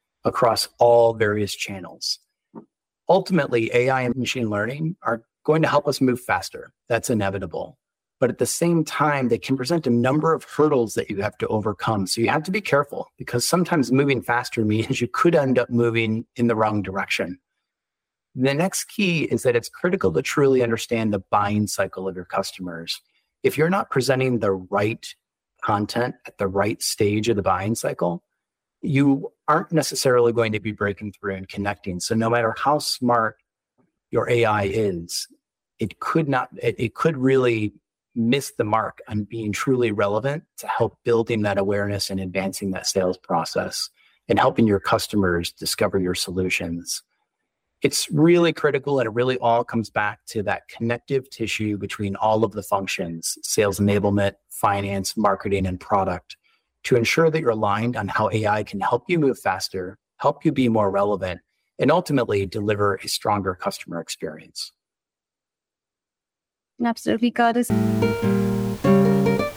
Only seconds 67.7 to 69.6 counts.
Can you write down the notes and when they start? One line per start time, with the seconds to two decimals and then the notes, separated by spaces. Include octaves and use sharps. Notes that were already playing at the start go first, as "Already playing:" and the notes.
Already playing: A2 G3
68.02 A#4
68.22 A#2 G3
68.84 C#3 G3 C#5
69.05 A#4
69.26 A#4
69.39 D5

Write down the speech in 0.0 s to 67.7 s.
across all various channels ultimately AI and machine learning are going to help us move faster. That's inevitable. But at the same time, they can present a number of hurdles that you have to overcome. So you have to be careful because sometimes moving faster means you could end up moving in the wrong direction. The next key is that it's critical to truly understand the buying cycle of your customers. If you're not presenting the right content at the right stage of the buying cycle, you aren't necessarily going to be breaking through and connecting. So no matter how smart your AI is, it could not, it, it could really miss the mark on being truly relevant to help building that awareness and advancing that sales process and helping your customers discover your solutions. It's really critical and it really all comes back to that connective tissue between all of the functions, sales enablement, finance, marketing, and product to ensure that you're aligned on how AI can help you move faster, help you be more relevant, and ultimately deliver a stronger customer experience. Absolutely, Curtis.